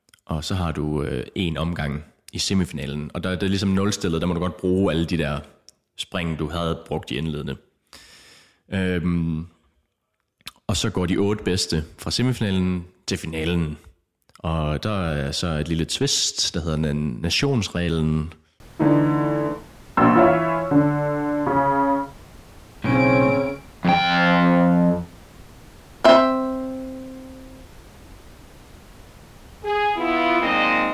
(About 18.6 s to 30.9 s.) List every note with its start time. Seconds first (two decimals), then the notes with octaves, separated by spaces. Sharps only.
18.79 D3 E3 A3 D#4 E4
19.97 A#1 B2 C6 E6
20.15 E3 F4 C#5 E5
20.71 D3
21.46 C#3 C#4
22.84 B1 A2 C#3 C4 C#4 D7
23.85 F2 G5
26.04 C4 E5
29.64 G#4
29.96 B3 E4 F4
30.40 A#2 D#3 G#3 A#3 C4 D#5